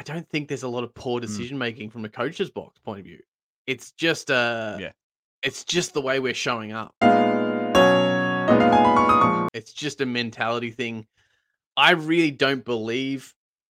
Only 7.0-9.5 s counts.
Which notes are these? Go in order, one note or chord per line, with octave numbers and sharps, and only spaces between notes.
A#2 G#3 B3 D#4 F5
B2 F#3 C#4 C#5
A#2 G#3 B3 D#4 D#5
F5
G#5
B5
C#6
D#6
A#2 F3 G#3 C#6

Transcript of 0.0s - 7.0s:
don't think there's a lot of poor Mm. decision making from a coach's box point of view. It's just uh Yeah. It's just the way we're showing up.